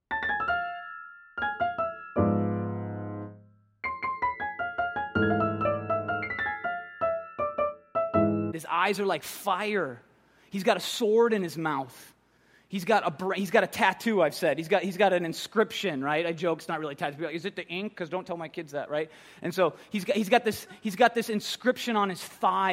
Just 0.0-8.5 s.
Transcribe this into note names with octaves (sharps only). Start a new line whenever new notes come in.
A5 A6
A6
G#5 G#6
E6
F5 F6
F6
G#5 G#6
F5 F6
E5 E6
G#2 F3 B3 D5 D6
C6 C7
C6 C7
B5 B6
G#5 G#6
F5 F6
F5 F6
G#5 G#6
G#2 E3 A3 F6
G#6
F5 F6
E5 E6
E6
D5 D6
E5 E6
F5 F6
C7
B6
A6
G#5 G#6
F5 F6
E5 E6
D5 D6
D5 D6
E5 E6
G#2 E3 G#3 E5 E6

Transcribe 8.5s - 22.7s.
His eyes are like fire. He's got a sword in his mouth. He's got a, he's got a tattoo, I've said. He's got, he's got an inscription, right? I joke, it's not really tattoo. Is it the ink? Because don't tell my kids that, right? And so he's got, he's, got this, he's got this inscription on his thigh.